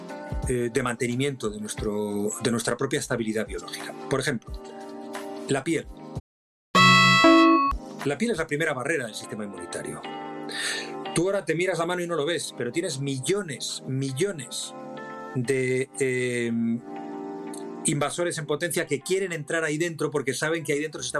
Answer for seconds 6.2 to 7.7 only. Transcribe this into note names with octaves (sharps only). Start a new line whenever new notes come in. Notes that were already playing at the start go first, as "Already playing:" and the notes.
C3 F#3 E5 C#6
C#4 E4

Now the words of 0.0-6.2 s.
eh, de mantenimiento de, nuestro, de nuestra propia estabilidad biológica. Por ejemplo, la piel.